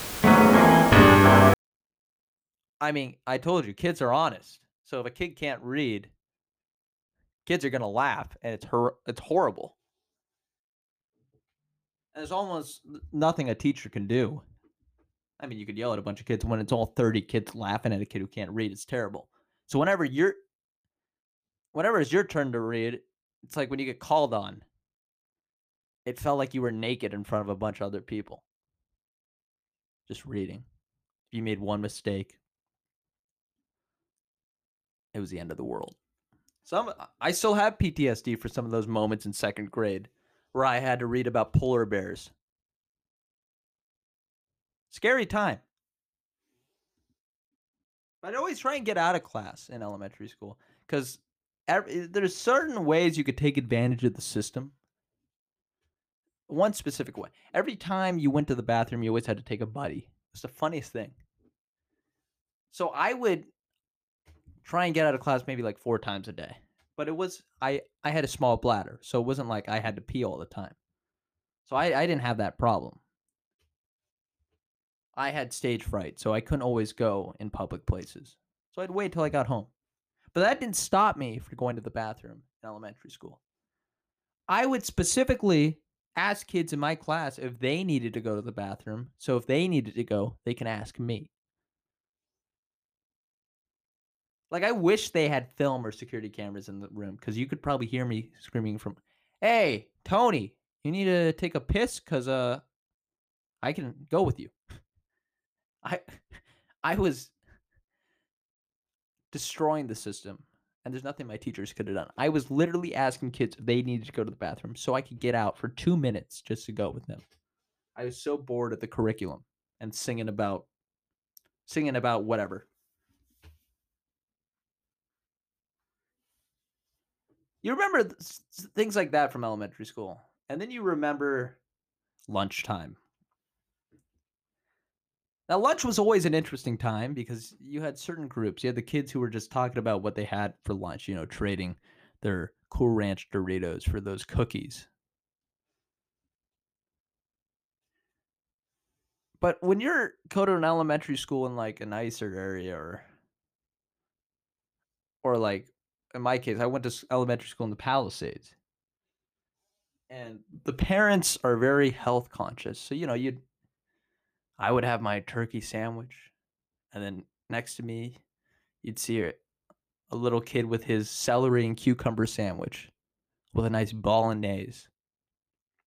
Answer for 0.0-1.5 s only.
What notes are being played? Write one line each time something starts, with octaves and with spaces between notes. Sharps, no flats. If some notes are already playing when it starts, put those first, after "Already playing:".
E2 G#2 F#3 A3 B3 C#4
F2 E3 A#3 G#5
G2 G3 G#3 D4
A#1 C3 E4 G4